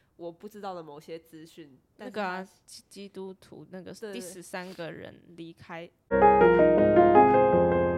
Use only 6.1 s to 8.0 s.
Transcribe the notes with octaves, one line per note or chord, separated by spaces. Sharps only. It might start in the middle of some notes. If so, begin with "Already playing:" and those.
Already playing: C2 G2 A#4 C5 C#5
G#4
F3 A#4
D#4
G#2 D#4
F4
C3 G#4
C5
F2 C5
C5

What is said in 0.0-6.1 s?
我不知道的某些资讯，那个啊，基督徒那个是第十三个人离开，